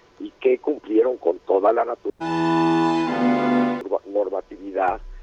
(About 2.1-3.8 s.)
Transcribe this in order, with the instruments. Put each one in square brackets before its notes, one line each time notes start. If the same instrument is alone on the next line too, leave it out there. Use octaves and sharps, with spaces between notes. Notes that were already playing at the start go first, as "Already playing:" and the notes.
[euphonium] E2 [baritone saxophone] E3 [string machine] A5
[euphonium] D2 [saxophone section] G3 F4 F5 [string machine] B3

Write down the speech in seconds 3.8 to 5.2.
normatividad